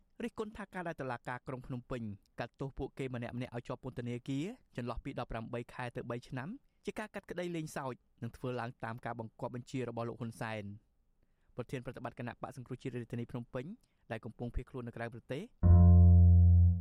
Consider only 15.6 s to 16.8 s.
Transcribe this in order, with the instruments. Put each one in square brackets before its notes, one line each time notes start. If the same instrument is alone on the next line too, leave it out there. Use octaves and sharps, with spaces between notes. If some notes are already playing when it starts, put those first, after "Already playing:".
[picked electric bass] F2